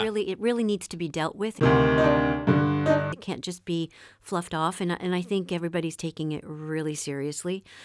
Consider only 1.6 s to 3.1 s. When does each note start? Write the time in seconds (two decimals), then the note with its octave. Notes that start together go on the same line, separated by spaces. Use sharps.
1.61 D2 C3 D#3
1.98 D#4
2.04 D4
2.47 G2 D3
2.86 D#4
2.90 D4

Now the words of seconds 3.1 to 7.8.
It can't just be fluffed off and and I think everybody's taking it really seriously.